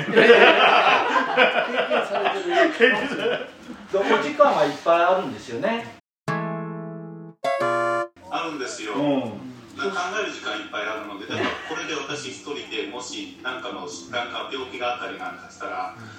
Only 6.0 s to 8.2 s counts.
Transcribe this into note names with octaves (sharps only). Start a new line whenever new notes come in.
E3 G#3 A3
C#5 E5 F5
B2 F4 G#4 D5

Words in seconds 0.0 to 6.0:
経験されてる。でお時間はいっぱいあるんですよね。